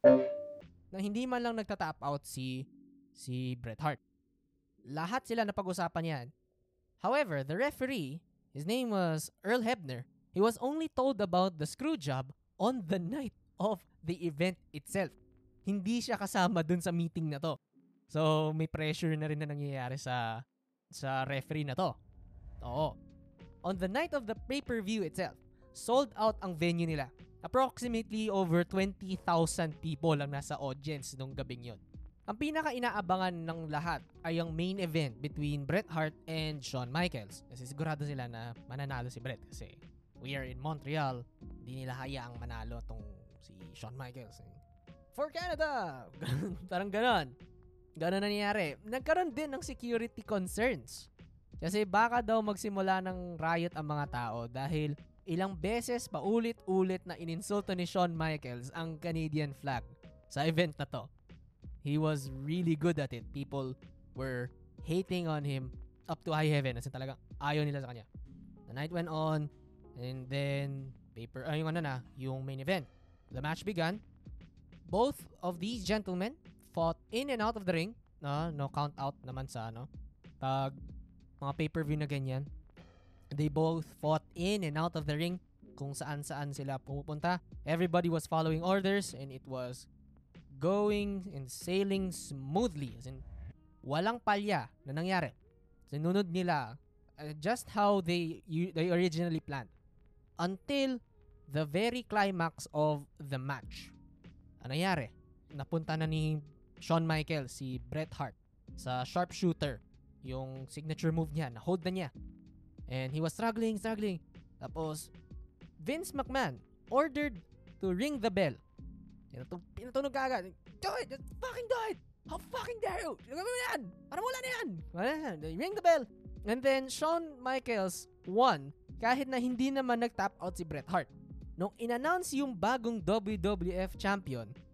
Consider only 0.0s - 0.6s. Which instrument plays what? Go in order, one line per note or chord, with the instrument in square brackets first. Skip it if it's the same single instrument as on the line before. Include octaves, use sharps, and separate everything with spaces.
[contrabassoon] C3 [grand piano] D5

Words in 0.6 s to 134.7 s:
nang hindi man lang nagtatap out si si Bret Hart. Lahat sila na pag-usapan yan. However, the referee, his name was Earl Hebner, he was only told about the screw job on the night of the event itself. Hindi siya kasama dun sa meeting na to. So, may pressure na rin na nangyayari sa sa referee na to. Oo. On the night of the pay-per-view itself, sold out ang venue nila. Approximately over 20,000 people lang nasa audience nung gabing yon. Ang pinaka-inaabangan ng lahat ay ang main event between Bret Hart and Shawn Michaels. Kasi sigurado sila na mananalo si Bret kasi we are in Montreal. Hindi nila hayaang manalo tong si Shawn Michaels. For Canada! Parang ganon. Ganon nangyayari. Nagkaroon din ng security concerns. Kasi baka daw magsimula ng riot ang mga tao dahil ilang beses paulit-ulit na ininsulto ni Shawn Michaels ang Canadian flag sa event na to. He was really good at it. People were hating on him up to high heaven. Kasi talagang ayaw nila sa kanya. The night went on and then paper, uh, yung ano na, yung main event. The match began. Both of these gentlemen fought in and out of the ring. No, no count out naman sa ano. Pag mga pay-per-view na ganyan. They both fought in and out of the ring kung saan-saan sila pumupunta. Everybody was following orders and it was going and sailing smoothly. As in, walang palya na nangyari. Sinunod nila uh, just how they you, they originally planned. Until the very climax of the match. Ano nangyari? Napunta na ni Shawn Michaels si Bret Hart sa sharpshooter. Yung signature move niya, na-hold na niya. And he was struggling, struggling. Tapos, Vince McMahon ordered to ring the bell Pinatug, pinatunog ka agad. Do it! Just fucking do it! How fucking dare you? Gawin mo yan! Para! Wala na yan. Ring the bell. And then, Shawn Michaels won kahit na hindi naman nag-tap out si Bret Hart. Nung in-announce yung bagong WWF champion,